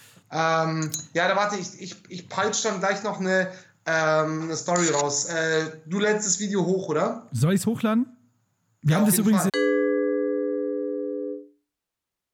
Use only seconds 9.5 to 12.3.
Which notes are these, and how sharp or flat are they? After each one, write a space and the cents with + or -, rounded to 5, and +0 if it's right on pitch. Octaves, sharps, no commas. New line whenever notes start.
D4 +0 G#4 +0 B4 +30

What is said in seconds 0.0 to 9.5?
Ähm, ja, da warte, ich, ich, ich peitsche dann gleich noch eine, ähm, eine Story raus. Äh, du lädst das Video hoch, oder? Soll ich es hochladen? Wir Ja, haben das übrigens Fall.